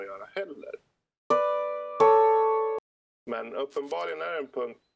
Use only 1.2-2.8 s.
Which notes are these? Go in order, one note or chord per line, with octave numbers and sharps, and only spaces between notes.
B4 D5
A4 C#5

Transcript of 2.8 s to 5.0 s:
Men uppenbarligen är det en en